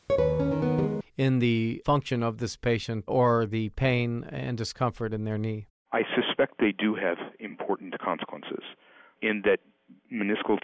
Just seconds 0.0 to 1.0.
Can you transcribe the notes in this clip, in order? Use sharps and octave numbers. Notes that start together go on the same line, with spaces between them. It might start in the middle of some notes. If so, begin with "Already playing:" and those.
C#5
D#2 B4
C#4
D#3
B3
G3
G#3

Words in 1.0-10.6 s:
in the function of this patient or the pain and discomfort in their knee? I suspect they do have important consequences in that meniscal